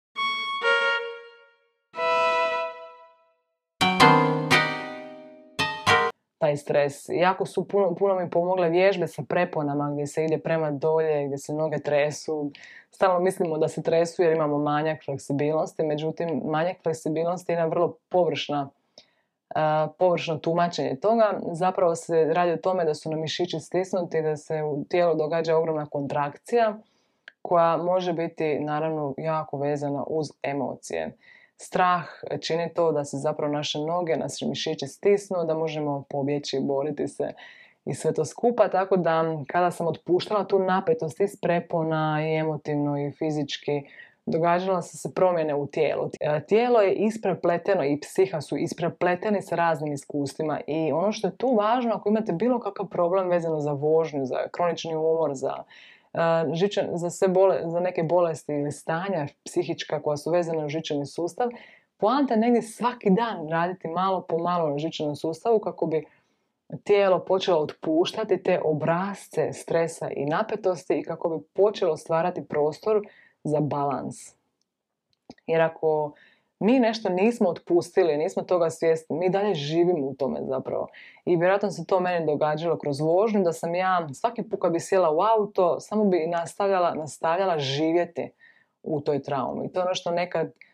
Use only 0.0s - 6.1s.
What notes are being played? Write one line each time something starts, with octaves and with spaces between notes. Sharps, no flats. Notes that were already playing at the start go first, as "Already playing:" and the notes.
C#6
A#4 C#5
B4 E5
F#3 G5
D#3 B3 C4 D4 C5
D#4 G4 D5 D#5 F#5
D#5 A5
G#3 F#4 G4 A#4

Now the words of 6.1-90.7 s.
taj stres. Jako su puno, puno mi pomogle vježbe sa preponama gdje se ide prema dolje, gdje se noge tresu. Stalno mislimo da se tresu jer imamo manjak fleksibilnosti, međutim manjak fleksibilnosti je jedna vrlo površna površno tumačenje toga. Zapravo se radi o tome da su nam mišići stisnuti, da se u tijelu događa ogromna kontrakcija koja može biti naravno jako vezana uz emocije strah čini to da se zapravo naše noge, naše mišiće stisnu, da možemo pobjeći, boriti se i sve to skupa, tako da kada sam otpuštala tu napetost iz prepona i emotivno i fizički, događala su se promjene u tijelu. E, tijelo je isprepleteno i psiha su isprepleteni sa raznim iskustvima i ono što je tu važno, ako imate bilo kakav problem vezano za vožnju, za kronični umor, za žičan, za, sve bole, za neke bolesti ili stanja psihička koja su vezane u žičani sustav, poanta je negdje svaki dan raditi malo po malo na žičanom sustavu kako bi tijelo počelo otpuštati te obrazce stresa i napetosti i kako bi počelo stvarati prostor za balans. Jer ako mi nešto nismo otpustili, nismo toga svjesni, mi dalje živimo u tome zapravo. I vjerojatno se to meni događalo kroz vožnju, da sam ja svaki put kad bi sjela u auto, samo bi nastavljala, nastavljala živjeti u toj traumi. I to je ono što nekad